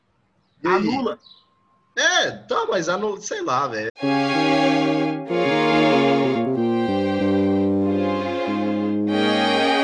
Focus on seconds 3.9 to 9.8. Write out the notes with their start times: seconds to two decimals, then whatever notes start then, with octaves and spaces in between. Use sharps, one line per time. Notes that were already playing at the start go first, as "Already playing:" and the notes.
4.02 C#3 C#4 G4 C#5 F5 G#5
4.34 D#3
5.29 F3 A#3 F4 G#4 C#5 F5
5.45 C#3
5.51 D#3
5.72 D#3
5.93 C#3
6.25 C3
6.35 A#2
6.46 C3
6.56 A#2 G4 C5 G5
6.88 G2
7.21 G2
7.84 C#4 F4 G#4 C5
8.48 G#2
9.11 A#3 C#4 G#4 D#5 G5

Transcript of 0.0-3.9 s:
E aí? Anula. É, tá, mas anu- sei lá, velho.